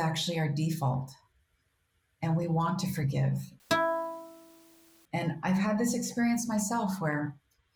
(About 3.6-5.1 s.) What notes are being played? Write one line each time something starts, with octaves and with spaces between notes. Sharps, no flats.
E4